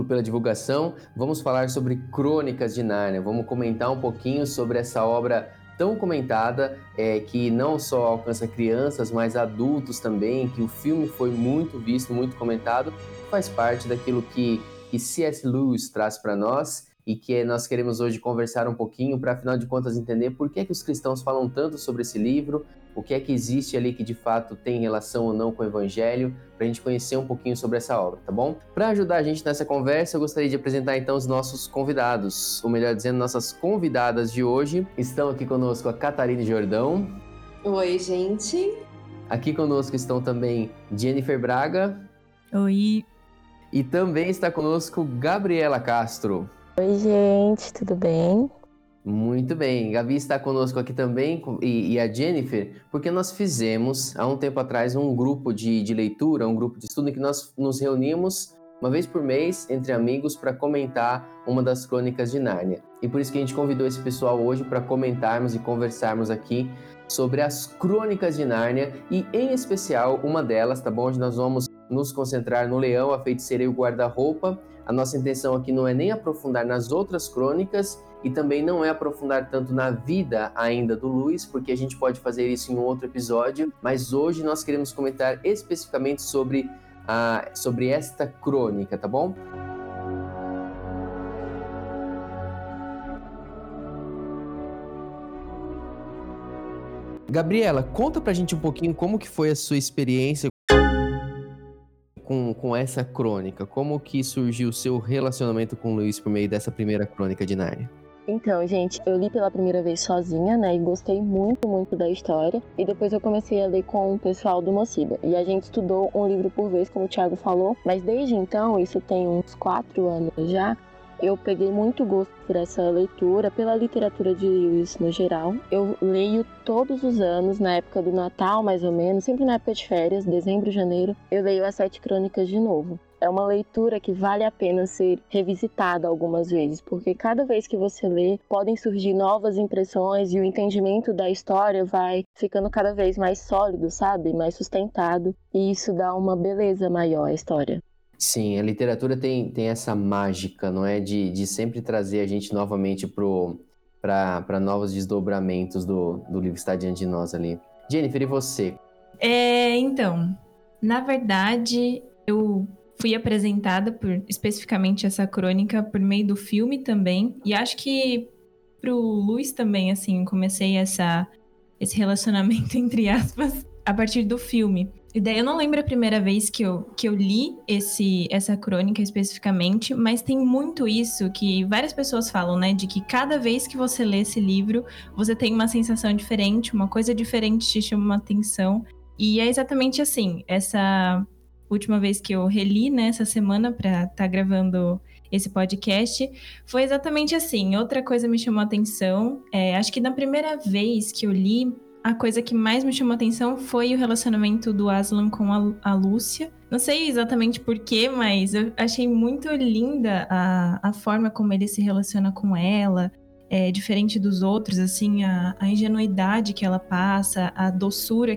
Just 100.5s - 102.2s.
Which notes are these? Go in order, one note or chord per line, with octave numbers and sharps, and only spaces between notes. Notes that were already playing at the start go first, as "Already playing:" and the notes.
C2 C#3 C4 G#4 F#6 A6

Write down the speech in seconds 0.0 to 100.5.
pela divulgação, vamos falar sobre Crônicas de Nárnia. Vamos comentar um pouquinho sobre essa obra tão comentada, é, que não só alcança crianças, mas adultos também, que o filme foi muito visto, muito comentado, faz parte daquilo que, que C.S. Lewis traz para nós e que nós queremos hoje conversar um pouquinho para, afinal de contas, entender por que, é que os cristãos falam tanto sobre esse livro, o que é que existe ali que de fato tem relação ou não com o Evangelho, para a gente conhecer um pouquinho sobre essa obra, tá bom? Para ajudar a gente nessa conversa, eu gostaria de apresentar então os nossos convidados, ou melhor dizendo, nossas convidadas de hoje. Estão aqui conosco a Catarina Jordão. Oi, gente. Aqui conosco estão também Jennifer Braga. Oi. E também está conosco Gabriela Castro. Oi, gente, tudo bem? Muito bem, Gabi está conosco aqui também e, e, a Jennifer, porque nós fizemos há um tempo atrás um grupo de, de leitura, um grupo de estudo em que nós nos reunimos uma vez por mês entre amigos para comentar uma das crônicas de Nárnia. E por isso que a gente convidou esse pessoal hoje para comentarmos e conversarmos aqui sobre as crônicas de Nárnia e em especial uma delas, tá bom? Onde nós vamos nos concentrar no leão, a feiticeira e o guarda-roupa. A nossa intenção aqui não é nem aprofundar nas outras crônicas e também não é aprofundar tanto na vida ainda do Luiz, porque a gente pode fazer isso em um outro episódio, mas hoje nós queremos comentar especificamente sobre, a, sobre esta crônica, tá bom? Gabriela, conta pra gente um pouquinho como que foi a sua experiência